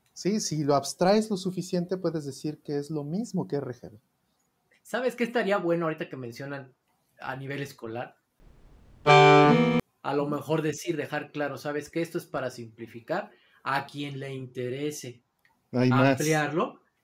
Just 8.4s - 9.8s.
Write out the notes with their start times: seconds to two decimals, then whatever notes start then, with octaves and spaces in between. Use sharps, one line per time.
9.07 D3 G4
9.44 E3 A#3 B3